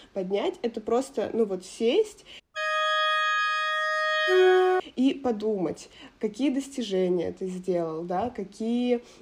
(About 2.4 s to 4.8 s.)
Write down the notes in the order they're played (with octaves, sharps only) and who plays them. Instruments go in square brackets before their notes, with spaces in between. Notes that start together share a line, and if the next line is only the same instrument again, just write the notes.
[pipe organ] D#5 G#6
[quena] F#4